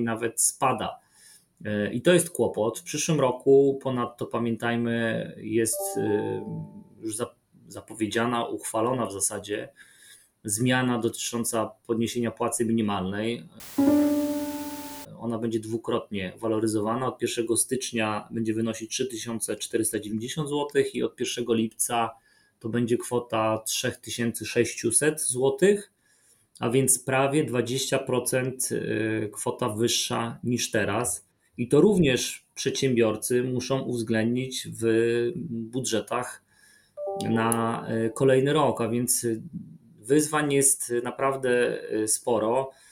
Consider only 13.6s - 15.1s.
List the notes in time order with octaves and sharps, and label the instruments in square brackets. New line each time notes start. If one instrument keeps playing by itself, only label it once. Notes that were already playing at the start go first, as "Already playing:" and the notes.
[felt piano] C#4
D4